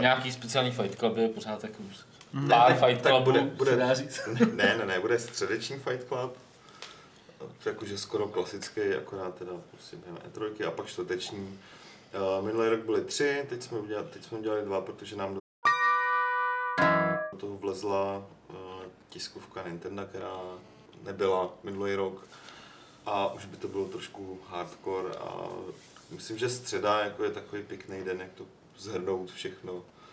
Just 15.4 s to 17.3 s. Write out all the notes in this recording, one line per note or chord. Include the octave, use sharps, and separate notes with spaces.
B4 D6 A#6
F#2 E3 D#5 G#6